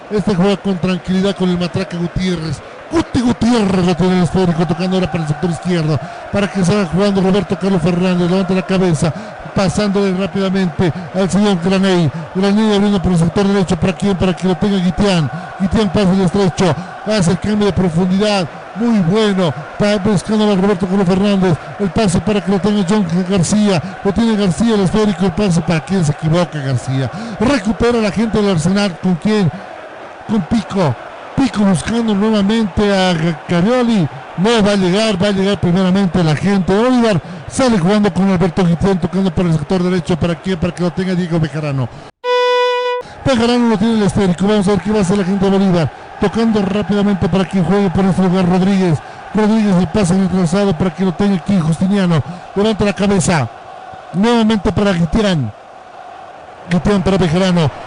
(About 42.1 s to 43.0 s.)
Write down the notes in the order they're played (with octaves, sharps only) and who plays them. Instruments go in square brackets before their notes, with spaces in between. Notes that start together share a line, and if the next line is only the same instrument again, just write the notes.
[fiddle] B4